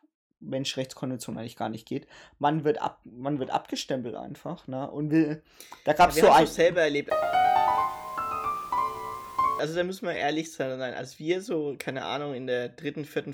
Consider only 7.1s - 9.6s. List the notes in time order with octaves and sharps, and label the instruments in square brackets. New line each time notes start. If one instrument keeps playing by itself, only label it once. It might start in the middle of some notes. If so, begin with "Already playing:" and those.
[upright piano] D#5
F5
F#5
G5
A5
B5
C6
E6
D#6
D6
B5
C6
C6
C#6